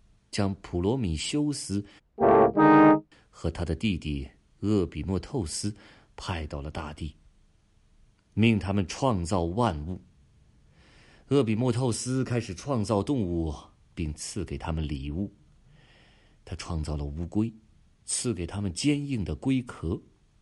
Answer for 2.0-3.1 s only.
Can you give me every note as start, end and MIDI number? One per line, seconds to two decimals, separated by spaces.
2.19 2.43 37
2.19 2.43 45
2.19 2.43 57
2.19 2.43 58
2.19 2.43 67
2.56 2.91 50
2.56 2.91 51
2.56 2.91 56
2.56 2.91 63